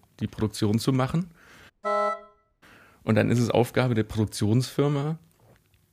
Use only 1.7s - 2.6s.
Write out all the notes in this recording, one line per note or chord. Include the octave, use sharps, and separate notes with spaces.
G#3 E5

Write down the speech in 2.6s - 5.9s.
Und dann ist es Aufgabe der Produktionsfirma,